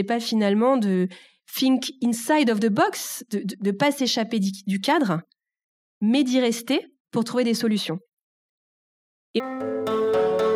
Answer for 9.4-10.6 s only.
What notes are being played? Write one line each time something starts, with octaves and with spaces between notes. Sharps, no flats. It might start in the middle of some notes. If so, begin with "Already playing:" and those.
Already playing: C4
A2
A3
F#3
A3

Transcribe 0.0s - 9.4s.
pas finalement de think inside of the box, de ne pas s'échapper du cadre, mais d'y rester pour trouver des solutions? Et